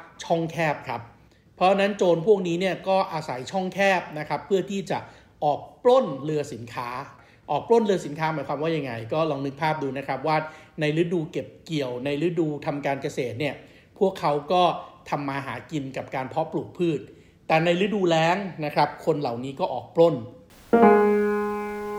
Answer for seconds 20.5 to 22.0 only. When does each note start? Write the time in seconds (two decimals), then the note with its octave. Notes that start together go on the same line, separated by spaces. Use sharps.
20.73 A#3
20.82 G#3